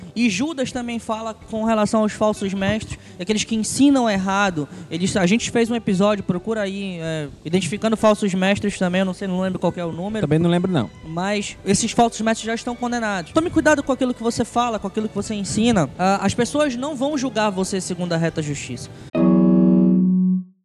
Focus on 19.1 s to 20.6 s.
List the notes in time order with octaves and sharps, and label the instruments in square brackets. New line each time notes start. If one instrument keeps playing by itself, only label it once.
[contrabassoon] E2 [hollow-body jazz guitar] F#3 D#5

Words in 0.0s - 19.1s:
E Judas também fala com relação aos falsos mestres, aqueles que ensinam errado. Eles, a gente fez um episódio, procura aí, é, identificando falsos mestres também, eu não sei, não lembro qual é o número. Também não lembro não. Mas esses falsos mestres já estão condenados. Tome cuidado com aquilo que você fala, com aquilo que você ensina. Ah, as pessoas não vão julgar você segundo a reta justiça.